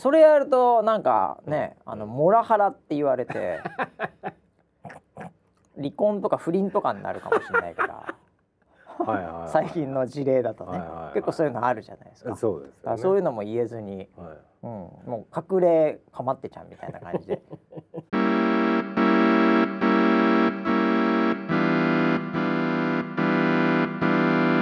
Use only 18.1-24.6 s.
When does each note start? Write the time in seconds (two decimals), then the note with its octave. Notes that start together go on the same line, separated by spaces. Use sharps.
18.13 G3 A#3 C#4 E4
18.97 G3 A#3 C#4 E4
19.81 G3 A#3 C#4 E4
20.65 G3 A#3 C#4 E4
21.49 E3 G3 B3 D4 F4
22.33 E3 G3 B3 D4 F4
23.17 E3 G3 B3 D4 F4
24.01 E3 G3 B3 D4 F4